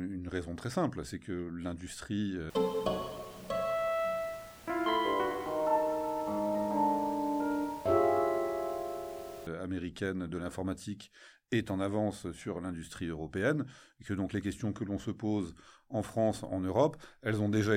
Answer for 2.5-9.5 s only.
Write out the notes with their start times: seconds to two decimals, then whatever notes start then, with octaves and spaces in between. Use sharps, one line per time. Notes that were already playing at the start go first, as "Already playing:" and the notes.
2.55 C4 A4 C5
2.86 D#4 F#4 C#5
3.50 C#5 E5
4.68 E4 F4
4.86 A3 B5 C6
5.04 G2
5.20 F#4
5.46 D#3
5.67 A4
6.27 G#2
6.55 A#5
6.71 D3
7.40 A#4
7.86 F4 G4 G#4 C#5 E5